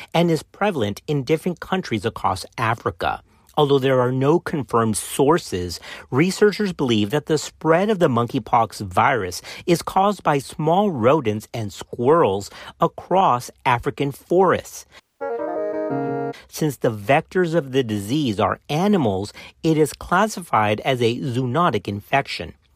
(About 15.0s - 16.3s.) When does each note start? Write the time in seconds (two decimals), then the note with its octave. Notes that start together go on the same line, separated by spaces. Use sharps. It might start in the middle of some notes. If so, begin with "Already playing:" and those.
15.21 C#4 A#4
15.30 A#3
15.38 G3 D#4
15.47 F3
15.56 G#3 A#4
15.73 G#3 D#4
15.90 C#3 A#3
16.07 C#3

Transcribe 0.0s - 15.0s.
and is prevalent in different countries across Africa. Although there are no confirmed sources, researchers believe that the spread of the monkeypox virus is caused by small rodents and squirrels across African forests.